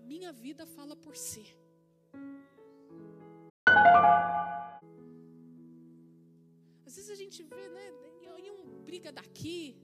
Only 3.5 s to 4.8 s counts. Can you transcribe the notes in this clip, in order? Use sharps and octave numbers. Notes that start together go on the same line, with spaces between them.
F#6
G#5
F5
D6
G#5